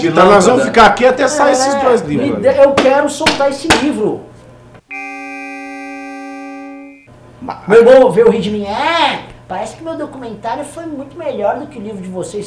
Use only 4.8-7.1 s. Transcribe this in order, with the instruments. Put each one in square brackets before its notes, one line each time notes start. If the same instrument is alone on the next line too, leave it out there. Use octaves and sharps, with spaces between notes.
[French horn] C#4 [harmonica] G4 [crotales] C7 D7 D#7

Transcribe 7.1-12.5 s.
Meu irmão veio rir de mim. É, parece que meu documentário foi muito melhor do que o livro de vocês.